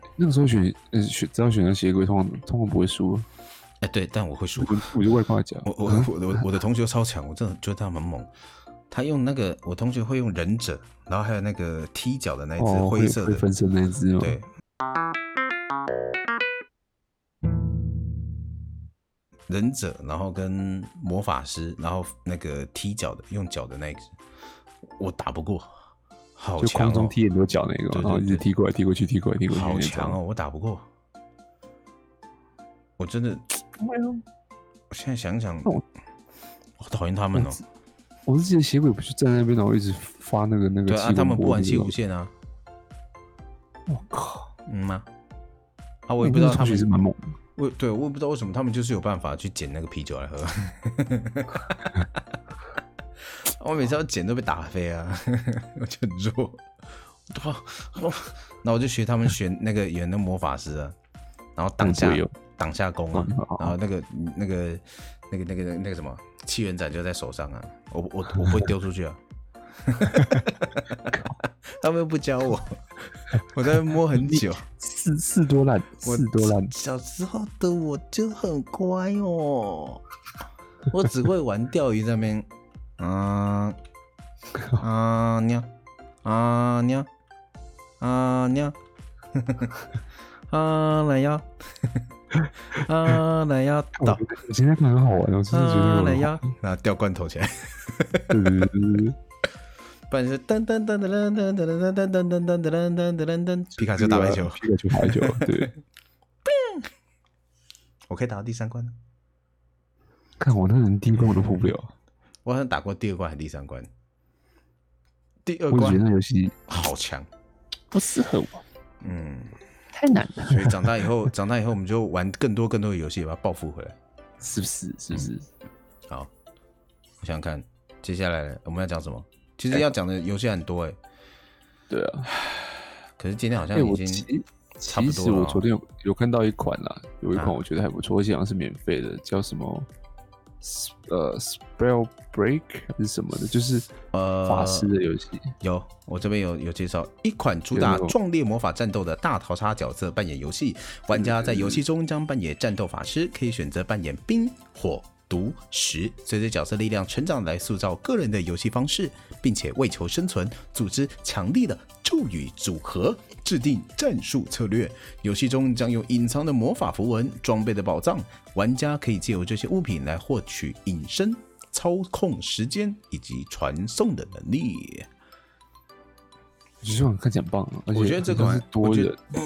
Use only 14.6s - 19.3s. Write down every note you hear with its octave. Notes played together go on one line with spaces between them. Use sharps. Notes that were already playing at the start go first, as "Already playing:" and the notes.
C3
E3
E4
C4
F4
C#3
B1
F#4
A#3
B4
D#2 A2 E3